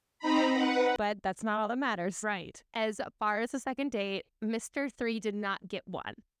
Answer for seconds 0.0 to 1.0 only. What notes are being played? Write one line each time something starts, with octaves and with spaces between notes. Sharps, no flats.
C4 D#4 A#5 B5
B4 F#5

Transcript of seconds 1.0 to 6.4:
but that's not all that matters. Right. As far as the second date, Mr. Three did not get one